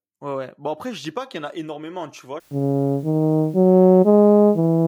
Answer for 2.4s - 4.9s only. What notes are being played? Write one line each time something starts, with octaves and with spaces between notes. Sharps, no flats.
C#3
D#3
F#3
G#3
E3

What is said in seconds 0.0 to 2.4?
ouais, ouais. Bon après, je dis pas qu'il y en a énormément, tu vois.